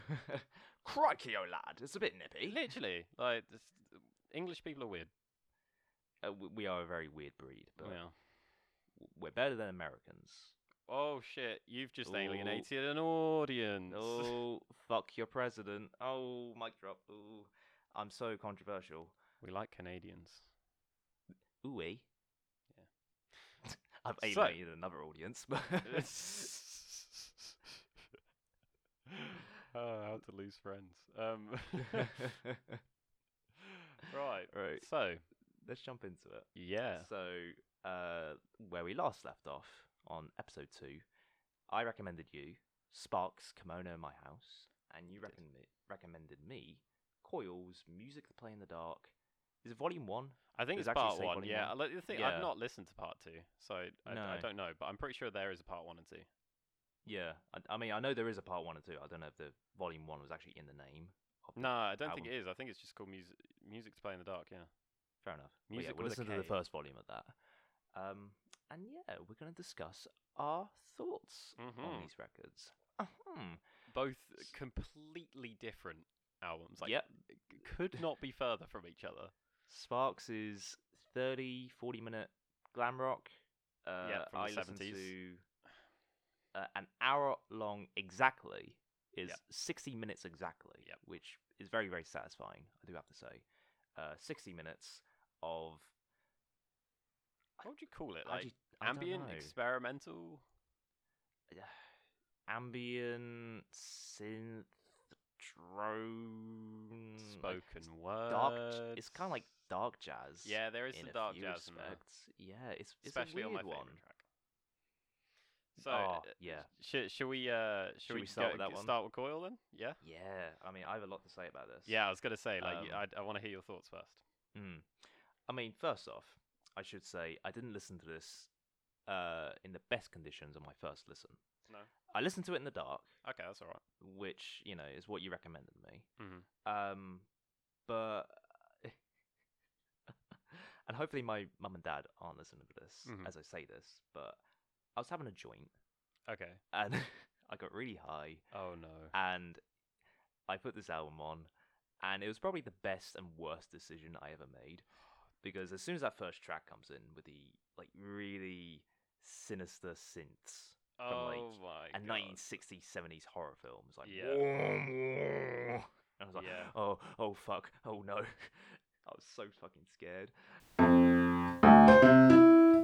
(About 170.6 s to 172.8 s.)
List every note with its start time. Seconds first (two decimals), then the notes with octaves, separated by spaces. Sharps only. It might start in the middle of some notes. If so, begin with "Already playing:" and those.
170.79 F2
171.63 D2
171.88 C5
172.02 C3
172.30 E4